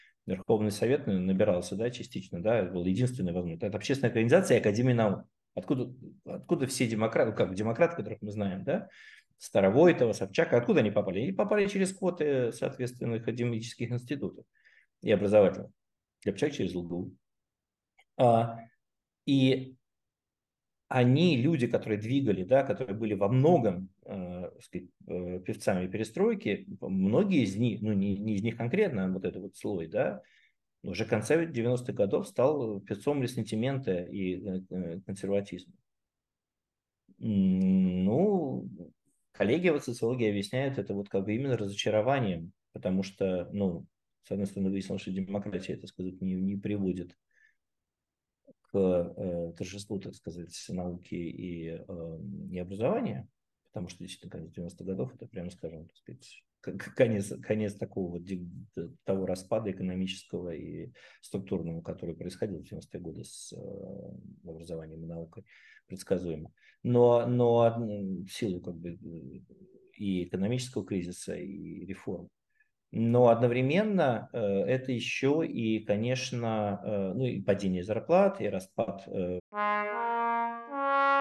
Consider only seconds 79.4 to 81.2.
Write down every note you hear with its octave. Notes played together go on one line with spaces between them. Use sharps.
G#3
A#3
C#4